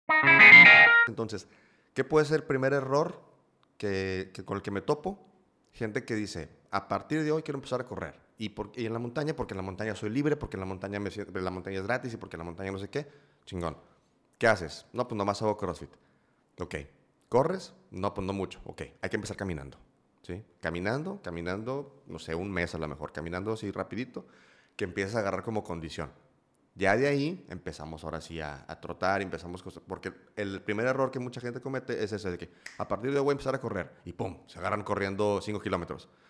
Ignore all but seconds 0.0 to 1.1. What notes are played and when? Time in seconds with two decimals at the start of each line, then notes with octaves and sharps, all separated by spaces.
0.09 D#4
0.23 C#3 E4
0.39 G#3 A3 B3 G#4
0.52 B2 D3 F3 D4 F5 B5
0.65 A#4 D#5 F5 G5 G#5
0.87 A#4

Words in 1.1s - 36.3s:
Entonces, ¿qué puede ser el primer error que, con el que me topo? Gente que dice, a partir de hoy quiero empezar a correr. Y, por, y en la montaña, porque en la montaña soy libre, porque en la montaña, la montaña es gratis y porque en la montaña no sé qué. Chingón. ¿Qué haces? No, pues nomás hago CrossFit. Ok. ¿Corres? No, pues no mucho. Ok. Hay que empezar caminando. ¿Sí? Caminando, caminando, no sé, un mes a lo mejor. Caminando así rapidito, que empiezas a agarrar como condición. Ya de ahí empezamos ahora sí a, a trotar, empezamos, porque el primer error que mucha gente comete es ese de que a partir de hoy voy a empezar a correr y pum, se agarran corriendo 5 kilómetros.